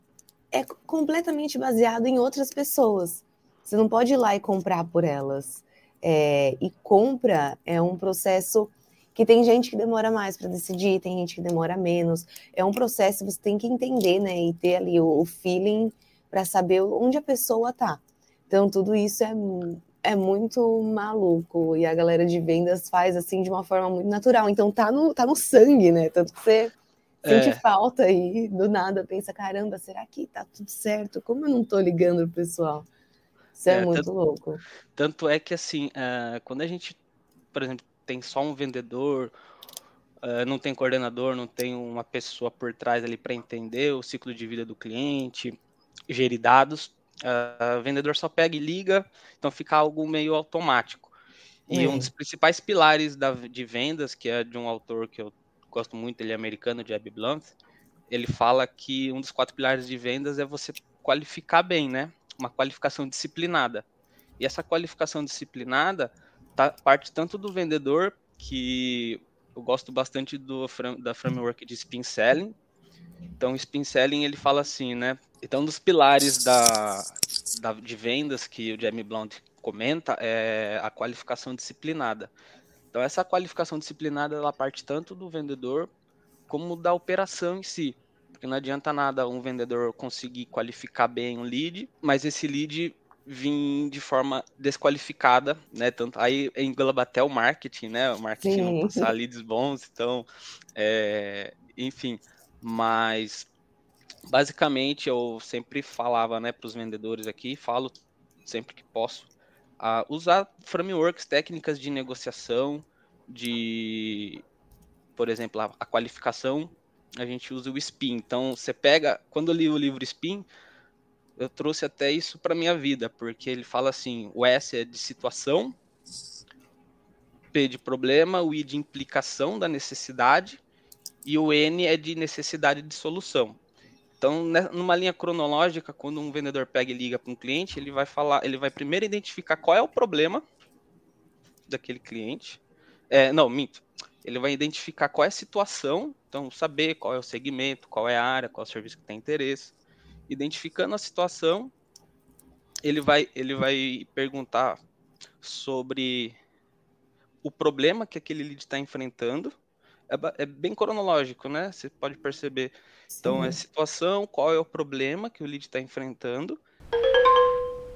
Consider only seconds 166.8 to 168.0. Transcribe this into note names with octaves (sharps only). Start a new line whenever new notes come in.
A#4
C5
B4
C6
B4